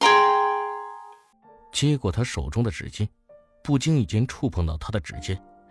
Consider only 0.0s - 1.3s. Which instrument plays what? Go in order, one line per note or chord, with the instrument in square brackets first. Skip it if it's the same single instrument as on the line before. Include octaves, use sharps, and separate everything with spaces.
[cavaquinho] G#4 G5 A#5 C6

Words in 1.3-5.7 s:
接过他手中的纸巾，不经意间触碰到他的指尖，